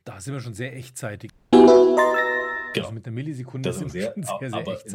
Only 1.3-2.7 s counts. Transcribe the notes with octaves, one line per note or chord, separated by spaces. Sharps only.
B3 E4 F#4 G4 E5 G#5
F#4 B4 E5
D#5 A#5 C6 A6
E6 A6 A#6